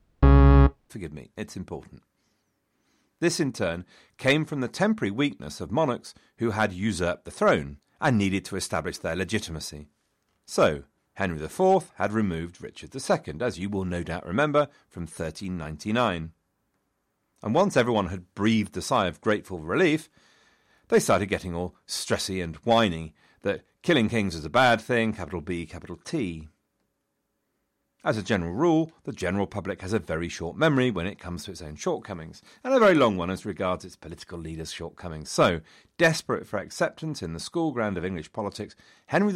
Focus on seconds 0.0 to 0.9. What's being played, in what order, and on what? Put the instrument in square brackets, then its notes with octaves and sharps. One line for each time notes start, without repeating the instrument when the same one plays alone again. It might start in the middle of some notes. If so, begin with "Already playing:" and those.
[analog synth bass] C2 [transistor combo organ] C#3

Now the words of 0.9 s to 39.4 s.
forgive me, it's important. This, in turn, came from the temporary weakness of monarchs who had usurped the throne and needed to establish their legitimacy. So, Henry IV had removed Richard II, as you will no doubt remember, from 1399. And once everyone had breathed a sigh of grateful relief, they started getting all stressy and whiny that killing kings was a bad thing, capital B, capital T. As a general rule, the general public has a very short memory when it comes to its own shortcomings, and a very long one as regards its political leaders' shortcomings. So, desperate for acceptance in the school ground of English politics, Henry